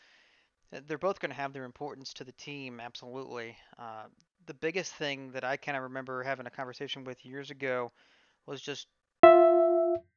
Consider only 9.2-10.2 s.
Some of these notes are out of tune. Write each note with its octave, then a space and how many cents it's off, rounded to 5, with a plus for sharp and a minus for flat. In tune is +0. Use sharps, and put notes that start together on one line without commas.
F4 +0 E5 +0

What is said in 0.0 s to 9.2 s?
Uh, they're both going to have their importance to the team, absolutely. Uh, the biggest thing that I kind of remember having a conversation with years ago was just